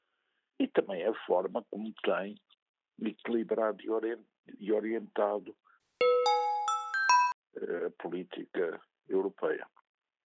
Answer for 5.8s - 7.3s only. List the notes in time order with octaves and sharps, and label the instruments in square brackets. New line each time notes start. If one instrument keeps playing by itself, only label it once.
[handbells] B4
G#5
E6
G6
B5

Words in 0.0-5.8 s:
e também a forma como tem equilibrado e orientado